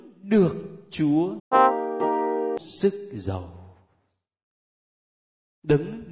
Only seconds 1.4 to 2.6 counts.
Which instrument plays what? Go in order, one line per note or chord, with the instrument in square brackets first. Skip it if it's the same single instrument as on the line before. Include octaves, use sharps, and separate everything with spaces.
[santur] A#3 D#4 G4 A#4 [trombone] C4
[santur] A#3 D#4 G4 A#4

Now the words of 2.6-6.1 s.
sức giàu. Đấng